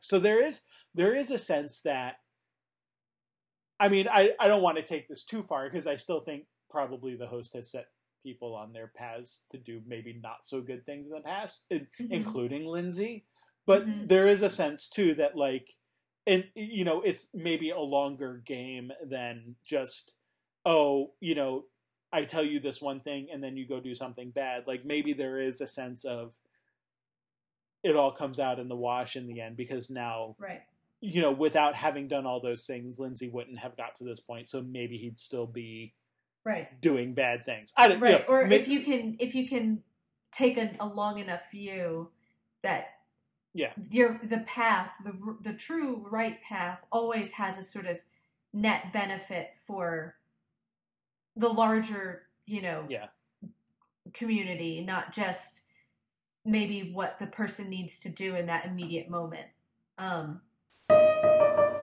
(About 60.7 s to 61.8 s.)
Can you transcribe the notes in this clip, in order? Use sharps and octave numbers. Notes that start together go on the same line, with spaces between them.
D#5
D#5
D5
D5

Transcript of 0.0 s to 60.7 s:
So there is there is a sense that. I mean, I, I don't want to take this too far because I still think probably the host has set people on their paths to do maybe not so good things in the past, Mhm. including Lindsey. But Mhm. there is a sense too that like, and you know, it's maybe a longer game than just oh, you know, I tell you this one thing and then you go do something bad. Like maybe there is a sense of it all comes out in the wash in the end because now right, you know, without having done all those things, Lindsey wouldn't have got to this point. So maybe he'd still be right. doing bad things. I don't, you right know, or may- if you can if you can take a, a long enough view that Yeah. your the path the the true right path always has a sort of net benefit for the larger you know Yeah. community not just maybe what the person needs to do in that immediate moment um